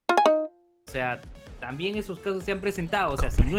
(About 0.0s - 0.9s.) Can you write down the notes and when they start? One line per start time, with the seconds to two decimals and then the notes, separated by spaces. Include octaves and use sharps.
0.09 F4
0.17 G#5
0.26 D#4